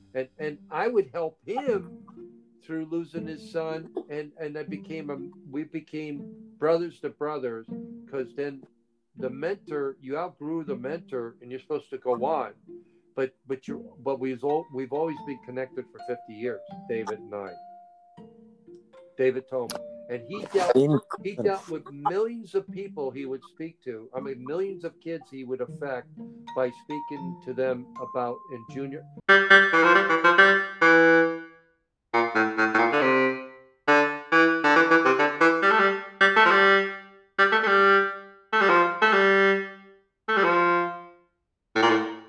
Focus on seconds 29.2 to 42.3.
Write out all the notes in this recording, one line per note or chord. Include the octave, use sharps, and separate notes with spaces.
G3
G3
E3
F3
G3
E3
F3
G3
E3
A#2
A2
A2
A2
A#2
D3
C3
D3
E3
D3
E3
E3
C3
D3
E3
G3
A3
G3
G3
A3
F3
G3
G3
A3
A3
G3
A3
G3
F3
A3
G3
A3
G3
F3
A2
A#2
A2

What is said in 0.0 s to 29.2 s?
and and I would help him through losing his son, and and I became a we became brothers to brothers because then the mentor you outgrew the mentor and you're supposed to go on but but you but we've all we've always been connected for 50 years david and i david Toma. And he dealt he dealt with millions of people he would speak to i mean millions of kids he would affect by speaking to them about in junior